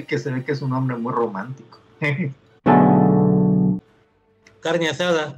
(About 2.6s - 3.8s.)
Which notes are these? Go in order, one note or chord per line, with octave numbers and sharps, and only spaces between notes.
B1 B2 D3 A3 G#4 A4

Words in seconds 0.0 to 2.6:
que se ve que es un hombre muy romántico.